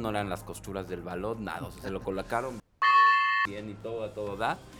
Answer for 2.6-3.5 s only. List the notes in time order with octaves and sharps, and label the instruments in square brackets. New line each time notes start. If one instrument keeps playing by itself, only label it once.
[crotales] C#6 D#6 A6 A#6 C7 G7
E7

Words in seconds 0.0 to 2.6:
no eran las costuras del balón, nada. se lo colocaron